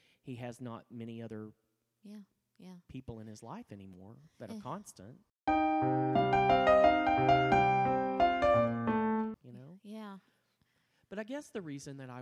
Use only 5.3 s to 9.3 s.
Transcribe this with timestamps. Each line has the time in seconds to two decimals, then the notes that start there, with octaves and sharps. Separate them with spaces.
5.47 D#4 G5
5.82 C3
6.15 G3 F5
6.33 G5
6.49 C4 F5
6.67 D#5
6.84 D#4 F5
7.07 G5
7.17 C3
7.29 F5
7.52 G3 G5
7.85 C4
8.20 F4 F5
8.42 D5
8.54 A#2
8.87 A3